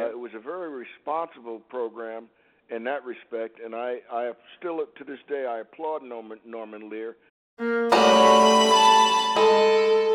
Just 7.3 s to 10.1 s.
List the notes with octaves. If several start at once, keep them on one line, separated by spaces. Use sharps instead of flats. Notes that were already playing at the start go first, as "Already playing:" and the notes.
A#3
G3 A3 C#4 F#4 B5
A5
G#3 A4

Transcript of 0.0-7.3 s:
Uh, it was a very responsible program in that respect, and I, I still to this day I applaud Norman, Norman Lear